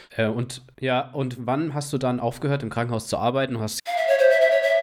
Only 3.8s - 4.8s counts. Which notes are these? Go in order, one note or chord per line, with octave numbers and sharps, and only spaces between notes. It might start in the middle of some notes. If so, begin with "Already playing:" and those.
F5
E5
C#5
C5
E5
E5
C#5
E5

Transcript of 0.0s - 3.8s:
Äh, und ja, und wann hast du dann aufgehört, im Krankenhaus zu arbeiten und hast